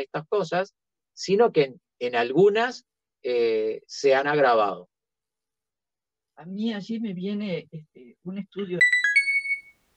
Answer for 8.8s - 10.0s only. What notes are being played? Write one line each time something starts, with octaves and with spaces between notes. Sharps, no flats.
B6
B6
G#6
C#7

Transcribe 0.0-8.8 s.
estas cosas, sino que en, algunas eh, se han agravado. A mí allí me viene este, un estudio